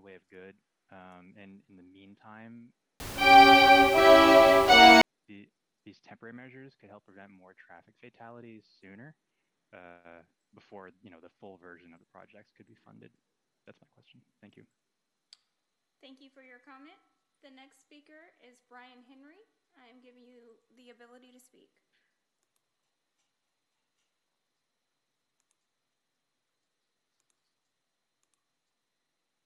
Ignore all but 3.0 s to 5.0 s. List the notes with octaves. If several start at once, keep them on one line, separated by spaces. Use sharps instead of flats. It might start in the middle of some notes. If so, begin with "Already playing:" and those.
C#4 G4 G5
C#4 E4 G4 E5
A#3 E4 F#5